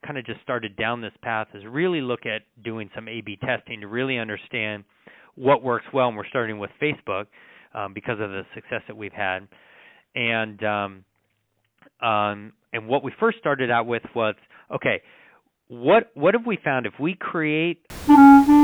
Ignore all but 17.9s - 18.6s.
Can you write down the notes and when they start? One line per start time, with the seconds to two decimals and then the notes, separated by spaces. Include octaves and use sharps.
18.09 D4
18.17 C#4
18.48 D4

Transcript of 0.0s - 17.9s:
kind of just started down this path, is really look at doing some A-B testing to really understand what works well. And we're starting with Facebook um, because of the success that we've had. And um, um, and what we first started out with was, okay, what what have we found if we create